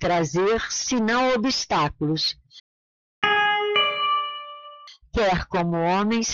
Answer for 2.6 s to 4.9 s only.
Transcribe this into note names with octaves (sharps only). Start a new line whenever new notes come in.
G#4
D5